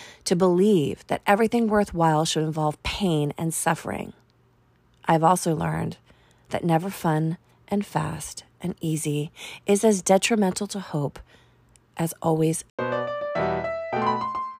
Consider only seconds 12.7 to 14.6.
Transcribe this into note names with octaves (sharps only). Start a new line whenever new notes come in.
B2 B3 C5
D5
D5
D5
E2 B2 G3 E5
E5
B2 A3 G5
C6
B5
C6
C6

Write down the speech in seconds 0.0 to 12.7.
to believe that everything worthwhile should involve pain and suffering, I've also learned that never fun and fast and easy is as detrimental to hope as always